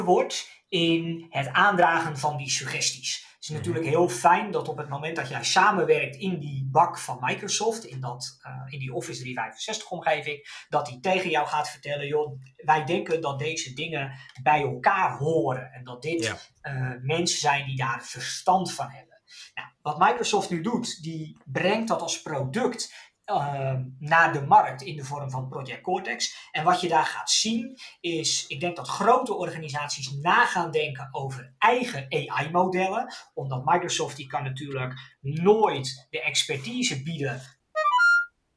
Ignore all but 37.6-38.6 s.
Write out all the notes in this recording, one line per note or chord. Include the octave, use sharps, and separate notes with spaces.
D#5
D6
B5
F6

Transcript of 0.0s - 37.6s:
wordt in het aandragen van die suggesties. Het is natuurlijk heel fijn dat op het moment dat jij samenwerkt in die bak van Microsoft, in, dat, uh, in die Office 365 omgeving, dat die tegen jou gaat vertellen, joh, wij denken dat deze dingen bij elkaar horen en dat dit ja. uh, mensen zijn die daar verstand van hebben. Nou, wat Microsoft nu doet, die brengt dat als product uh, naar de markt in de vorm van Project Cortex. En wat je daar gaat zien is, ik denk dat grote organisaties na gaan denken over eigen AI-modellen. Omdat Microsoft die kan natuurlijk nooit de expertise bieden.